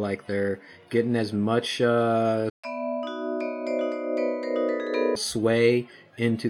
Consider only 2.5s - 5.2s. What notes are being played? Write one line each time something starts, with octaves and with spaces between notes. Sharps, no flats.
B3 D5 E5
D#4 F#4
B3 C#5 D#5
C5 D5
D#4 F#4
C5 D5
B3 B4 C#5
A#4 C5
D#4 F#4
A4 B4
G#4
A4
B3 G#4 A#4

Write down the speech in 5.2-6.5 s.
sway into